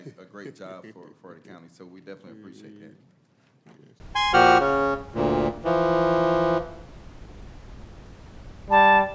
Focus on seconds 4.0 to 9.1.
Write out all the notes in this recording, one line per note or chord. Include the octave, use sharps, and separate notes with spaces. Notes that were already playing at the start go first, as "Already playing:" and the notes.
G#5 C6
A#2 F3 F#4 G4 F#5 F6
C#3 C#4
D2 A#2
E3 F3
G3 A5